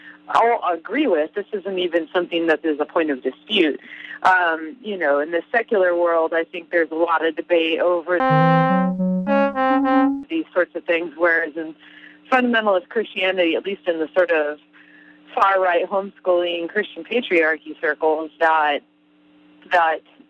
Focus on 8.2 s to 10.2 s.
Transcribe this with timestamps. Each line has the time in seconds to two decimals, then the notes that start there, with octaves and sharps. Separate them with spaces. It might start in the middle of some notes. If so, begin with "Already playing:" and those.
Already playing: C4
8.30 D#3
8.41 E3
8.70 F#3
8.98 F#3
9.27 G#3 C#4
9.56 C4
9.70 C#4
9.84 C4
9.92 C#4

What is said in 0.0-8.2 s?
all agree with. This isn't even something that there's a point of dispute. Um, you know, in the secular world, I think there's a lot of debate over